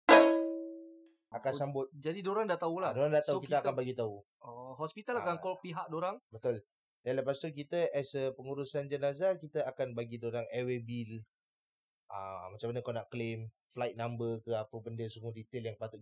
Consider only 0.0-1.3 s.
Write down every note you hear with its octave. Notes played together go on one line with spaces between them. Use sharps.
E4 C#5 D#5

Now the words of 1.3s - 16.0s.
akan sambut. Jadi diorang dah tahulah. Ah, Diorang dah tahu So, kita, kita- akan bagi tahu. Oh, hospital akan Ah. call pihak diorang. Betul. Dan lepas tu kita as a pengurusan jenazah kita akan bagi orang airway bill. Ah macam mana kau nak claim flight number ke apa benda semua detail yang patut